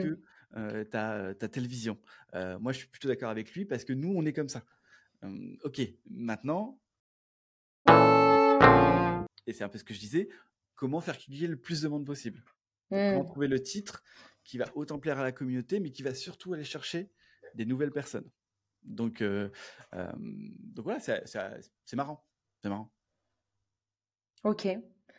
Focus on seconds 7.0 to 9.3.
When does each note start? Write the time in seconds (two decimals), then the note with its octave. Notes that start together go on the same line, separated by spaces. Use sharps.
7.88 A#2 E3 C#4 A4
8.61 A#1 D3 F3 C4